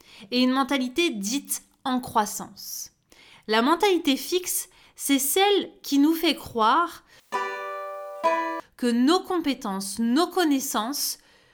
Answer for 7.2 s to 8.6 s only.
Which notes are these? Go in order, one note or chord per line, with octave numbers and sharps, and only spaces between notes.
G4 B4 D5
E4 B4 D5